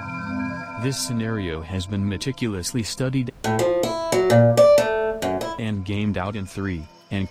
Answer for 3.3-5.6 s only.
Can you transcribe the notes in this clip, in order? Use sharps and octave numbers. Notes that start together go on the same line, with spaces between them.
A2
F3
E4
F#3
A#2
D5
A3
F#2
E4